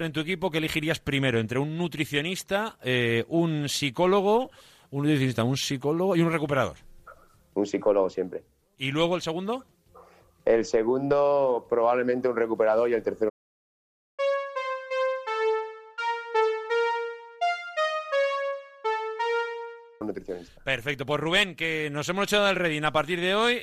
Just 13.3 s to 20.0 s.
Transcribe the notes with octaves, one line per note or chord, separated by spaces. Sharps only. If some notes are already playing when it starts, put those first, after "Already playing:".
C#5
C5
C5
A4
A#4
A4
A#4
F5
D#5
C#5
A4
A#4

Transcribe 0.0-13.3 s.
en tu equipo, qué elegirías primero, entre un nutricionista, eh, un psicólogo un un psicólogo y un recuperador. Un psicólogo siempre. ¿Y luego el segundo? el segundo probablemente un recuperador y el tercero